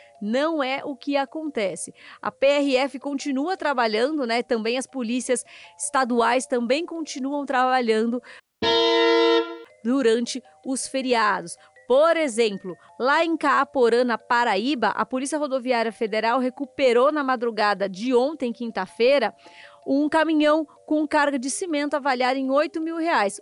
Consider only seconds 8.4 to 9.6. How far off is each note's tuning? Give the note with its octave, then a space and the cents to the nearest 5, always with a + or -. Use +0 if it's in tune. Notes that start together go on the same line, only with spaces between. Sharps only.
E4 +30 A#4 -15